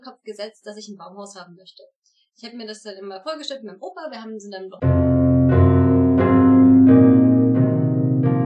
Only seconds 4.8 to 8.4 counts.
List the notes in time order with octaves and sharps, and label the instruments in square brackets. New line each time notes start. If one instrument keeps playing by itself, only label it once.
[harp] F2 C3 F#3
F#2 F3 C4 F#4
G#2 F#3 C4 F4 G#4
A#2 F#3 A#3 D#4
C3 D#3 F#3
F3 A#3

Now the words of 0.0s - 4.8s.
Kopf gesetzt, dass ich ein Baumhaus haben möchte. Ich habe mir das dann immer vorgestellt mit meinem Opa, wir haben sind dann durch